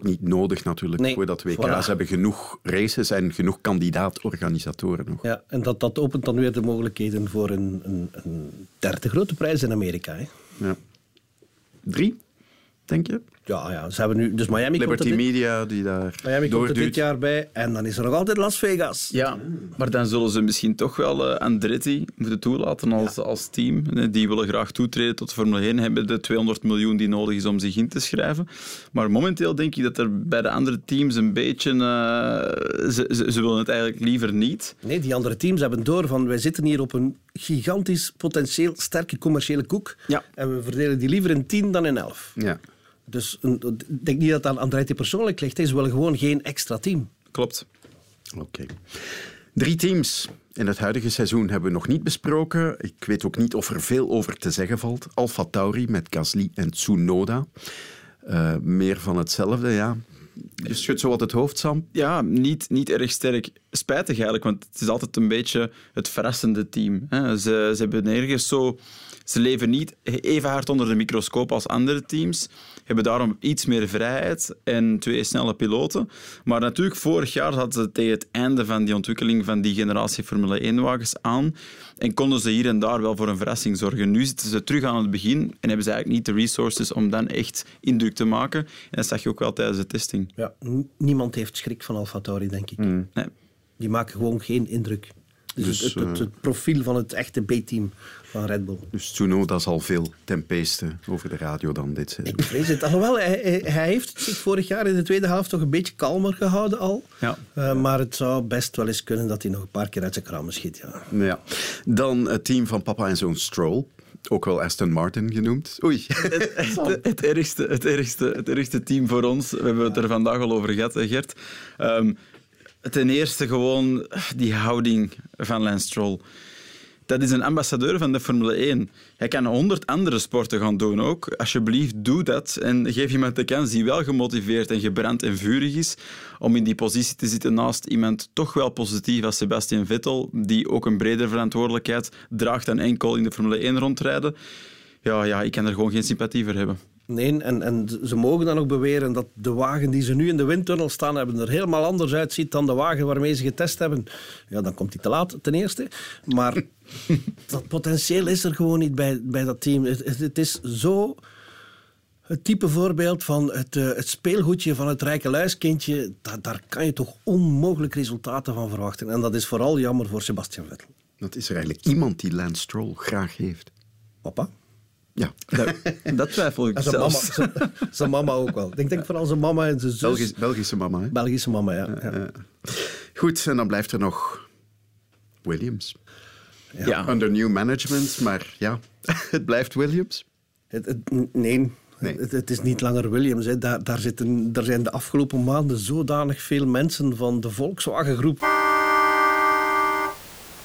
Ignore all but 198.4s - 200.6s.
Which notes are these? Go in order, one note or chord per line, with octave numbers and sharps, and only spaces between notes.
D4 D#4 G4 C6